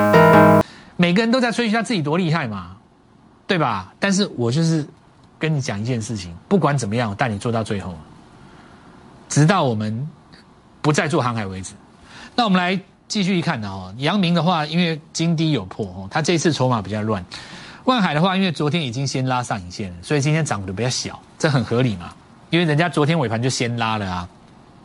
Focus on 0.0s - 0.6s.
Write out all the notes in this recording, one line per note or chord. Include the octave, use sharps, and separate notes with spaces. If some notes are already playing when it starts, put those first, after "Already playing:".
Already playing: G#2
E3 A#4
G#2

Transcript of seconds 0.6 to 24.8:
每个人都在吹嘘他自己多厉害嘛，对吧？但是我就是跟你讲一件事情，不管怎么样，我带你做到最后，直到我们不再做航海为止。那我们来继续看哦，阳明的话，因为金低有破哦，他这次筹码比较乱。万海的话，因为昨天已经先拉上影线了，所以今天涨得比较小，这很合理嘛？因为人家昨天尾盘就先拉了啊，